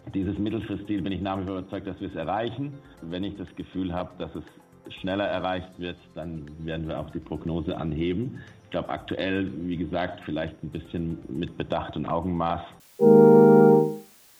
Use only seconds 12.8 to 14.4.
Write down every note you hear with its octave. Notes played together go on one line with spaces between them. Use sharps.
D#3 G#3 A#3 G4 A#4